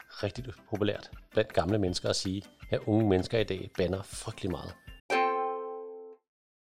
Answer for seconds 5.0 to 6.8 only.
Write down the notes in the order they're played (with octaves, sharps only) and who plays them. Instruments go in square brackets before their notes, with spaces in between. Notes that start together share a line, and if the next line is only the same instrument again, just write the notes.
[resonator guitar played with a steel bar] C4 F4 A4 C5 G5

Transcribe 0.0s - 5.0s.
rigtig populært blandt gamle mennesker at sige, at unge mennesker i dag banner frygtelig meget.